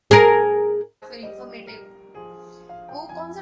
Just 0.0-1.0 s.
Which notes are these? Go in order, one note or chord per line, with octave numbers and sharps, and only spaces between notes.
G#4 A#4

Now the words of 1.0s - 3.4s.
फिर इंफॉर्मेटिव वो कौन सा